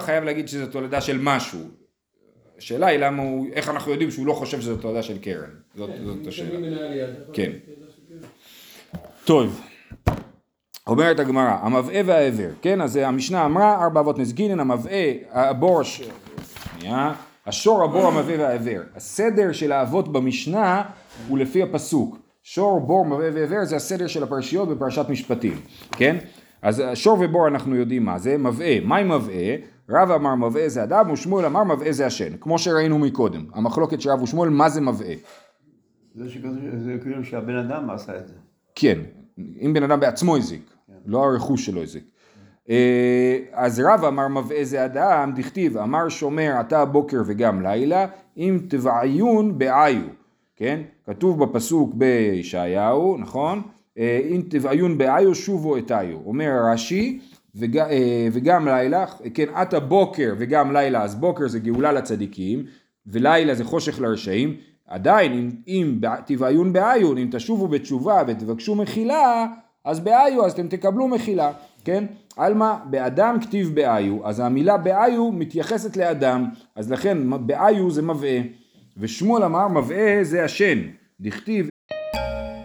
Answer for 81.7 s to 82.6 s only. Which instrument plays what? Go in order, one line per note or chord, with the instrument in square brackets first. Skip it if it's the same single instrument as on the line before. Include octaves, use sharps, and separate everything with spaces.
[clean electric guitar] D#5
[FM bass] B1 [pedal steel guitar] A3 F6 [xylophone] C#5 G#5 A5